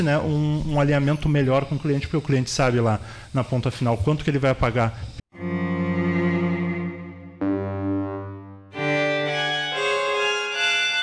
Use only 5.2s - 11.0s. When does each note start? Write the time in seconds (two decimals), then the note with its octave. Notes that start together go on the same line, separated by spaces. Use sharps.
5.35 F#2 F3
7.41 G2
8.74 D3 D4 G4
9.28 F#5 G#5
9.73 G#4 C5 C#5 F5
10.15 G#5 F6
10.55 F5 A5 D6 F#6